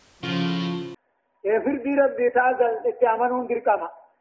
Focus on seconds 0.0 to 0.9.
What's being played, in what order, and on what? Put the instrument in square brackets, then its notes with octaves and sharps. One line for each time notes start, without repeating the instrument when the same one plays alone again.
[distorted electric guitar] A2 [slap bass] C#3 [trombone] F3 [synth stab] F4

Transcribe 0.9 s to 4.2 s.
يفر دي ربي تأزل اتعمنون دركما